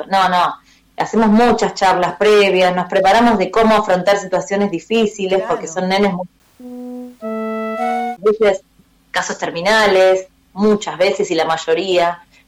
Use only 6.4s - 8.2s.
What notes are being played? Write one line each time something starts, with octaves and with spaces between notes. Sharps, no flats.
B3
A3 E5
A#3 F#5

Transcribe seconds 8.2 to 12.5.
veces casos terminales, muchas veces y la mayoría.